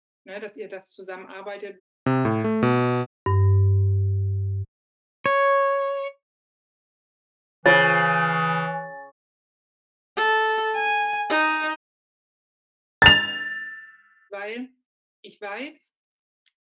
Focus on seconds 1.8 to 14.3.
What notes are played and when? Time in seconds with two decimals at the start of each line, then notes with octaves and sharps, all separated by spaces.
2.06 C3
2.25 A2
2.44 A3
2.63 B2
3.26 G2
5.26 C#5
7.66 C#3 E3 F4 C5 C#5 A6
10.17 A4
10.75 G#5
11.30 D#4
13.02 A6 F7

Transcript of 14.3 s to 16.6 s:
weil ich weiß,